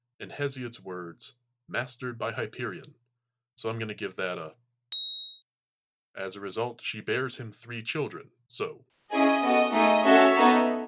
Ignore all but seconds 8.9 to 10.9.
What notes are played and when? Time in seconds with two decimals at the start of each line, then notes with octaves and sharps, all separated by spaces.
9.11 C#4 E4 G#4 D#5
9.42 B3 F#4 A4 D#5
9.73 A3 D#4 G#4 D#5
10.04 C#4 F#4 A4 C#5 E5
10.35 B3 D#4 A4